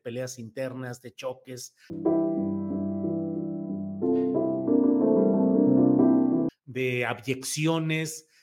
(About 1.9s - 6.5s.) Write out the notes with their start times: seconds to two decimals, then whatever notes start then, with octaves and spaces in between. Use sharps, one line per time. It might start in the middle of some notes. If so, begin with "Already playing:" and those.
Already playing: G2 E3
2.05 E3 E4 G4
2.37 G2
2.70 G2
3.04 E3
3.36 E3
3.69 G2
4.02 C2 F4 A4
4.34 C3 E4 G4
4.67 C2 A#3 D4
4.84 A#3 D4
5.00 E3 A3 C4
5.16 G3 A#3
5.33 C2 A3 C4
5.54 A#3 D4
5.66 C3
5.77 D4 F4
5.99 C2 E4 G4
6.32 E3